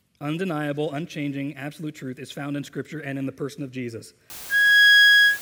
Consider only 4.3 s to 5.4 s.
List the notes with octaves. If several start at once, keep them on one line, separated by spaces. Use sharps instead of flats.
G#6